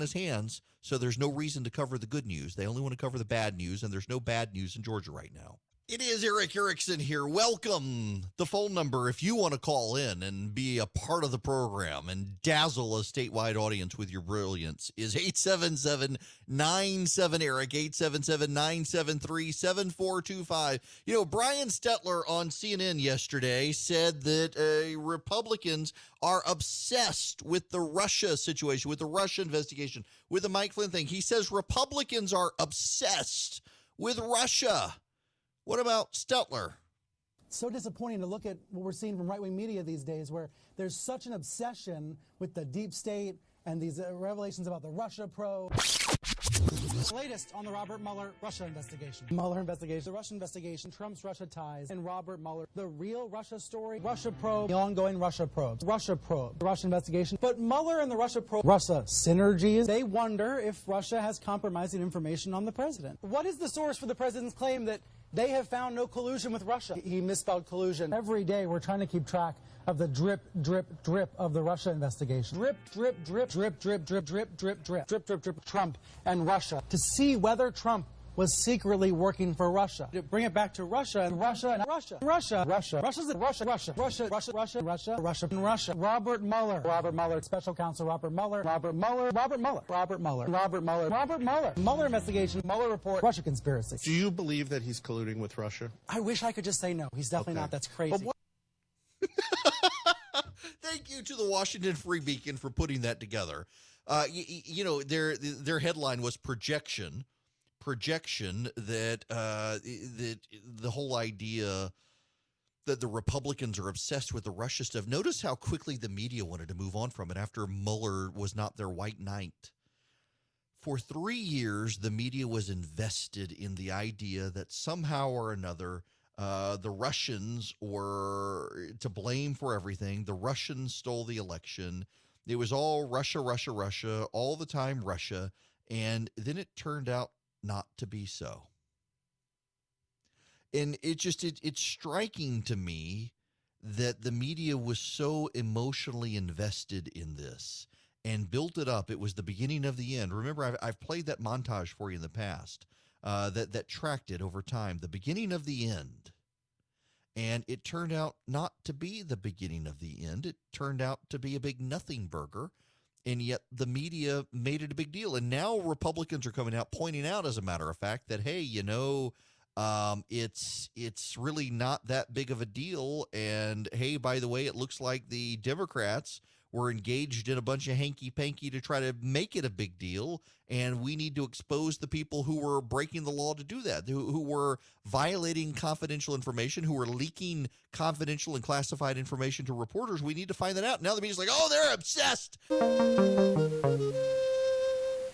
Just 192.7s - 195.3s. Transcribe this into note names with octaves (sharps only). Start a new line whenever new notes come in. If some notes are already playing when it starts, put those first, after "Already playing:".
Already playing: D#4 C5
A#3
A#3
G3
G3
D#3 A#4
A#4
C#3 A#4
G#4
C5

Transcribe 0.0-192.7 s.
his hands, so there's no reason to cover the good news. They only want to cover the bad news, and there's no bad news in Georgia right now. It is Erick Erickson here. Welcome. The phone number, if you want to call in and be a part of the program and dazzle a statewide audience with your brilliance, is 877 97 Erick, 877 973 7425. You know, Brian Stelter on CNN yesterday said that uh, Republicans are obsessed with the Russia situation, with the Russia investigation, with the Mike Flynn thing. He says Republicans are obsessed with Russia. What about Stelter? so disappointing to look at what we're seeing from right wing media these days, where there's such an obsession with the deep state and these uh, revelations about the Russia probe. Latest on the Robert Mueller Russia investigation. Mueller investigation, the Russia investigation, Trump's Russia ties, and Robert Mueller, the real Russia story, Russia probe, the ongoing Russia probe, Russia probe, the Russia investigation. But Mueller and the Russia probe, Russia synergies, they wonder if Russia has compromising information on the president. What is the source for the president's claim that they have found no collusion with Russia. He misspelled collusion. Every day we're trying to keep track of the drip, drip, drip of the Russia investigation. Drip, drip, drip, drip, drip, drip, drip, drip, drip, drip, drip, drip, Trump and Russia to see whether Trump was secretly working for Russia. To bring it back to Russia and Russia and Russia, Russia, Russia, Russia's the Russia, Russia, Russia, Russia, Russia, Russia, Russia, and Russia. Robert Mueller, Robert Mueller, Special Counsel Robert Mueller, Robert Mueller, Robert Mueller, Robert Mueller, Robert Mueller, Robert Mueller, Mueller investigation, Mueller report, Russia conspiracy. Do you believe that he's colluding with Russia? I wish I could just say no. He's definitely Okay. not. That's crazy. Thank you to the Washington Free Beacon for putting that together. Uh, you, you know, their their headline was projection, projection that uh, that the whole idea that the Republicans are obsessed with the Russia stuff. Notice how quickly the media wanted to move on from it after Mueller was not their white knight. For three years, the media was invested in the idea that somehow or another uh, the Russians were to blame for everything. The Russians stole the election. It was all Russia, Russia, Russia, all the time Russia. And then it turned out not to be so. And it just it, it's striking to me that the media was so emotionally invested in this and built it up. It was the beginning of the end. Remember, I've, I've played that montage for you in the past uh, that that tracked it over time. The beginning of the end, and it turned out not to be the beginning of the end. It turned out to be a big nothing burger. And yet the media made it a big deal. And now Republicans are coming out pointing out, as a matter of fact, that hey, you know, um, it's it's really not that big of a deal. And hey, by the way, it looks like the Democrats were engaged in a bunch of hanky panky to try to make it a big deal. And we need to expose the people who were breaking the law to do that, who, who were violating confidential information, who were leaking confidential and classified information to reporters. We need to find that out. Now the media's like, oh, they're obsessed.